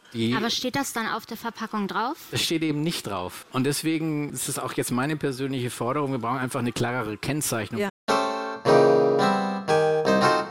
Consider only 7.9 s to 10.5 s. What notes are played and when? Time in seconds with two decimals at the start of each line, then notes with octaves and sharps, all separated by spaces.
8.08 A3 C#4 G4 A4 C5
8.65 A#2 C#3 E3 D#4 G4
9.19 G3 B3 C4 E5
9.68 D#3 G4 G#5
10.05 C2 D#4 C5
10.21 C4 D#4 F4 F#4 A4 C5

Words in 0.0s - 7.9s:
Die, Aber steht das dann auf der Verpackung drauf? Das steht eben nicht drauf. Und deswegen ist es auch jetzt meine persönliche Forderung, wir brauchen einfach eine klarere Kennzeichnung ja.